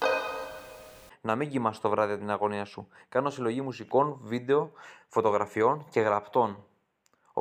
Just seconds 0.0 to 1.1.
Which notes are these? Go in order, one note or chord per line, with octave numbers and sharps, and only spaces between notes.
B4 C5 D#5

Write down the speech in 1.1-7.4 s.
να μην κοιμάσαι το βράδυ από την αγωνία σου. Κάνω συλλογή μουσικών, βίντεο, φωτογραφιών και γραπτών. Ο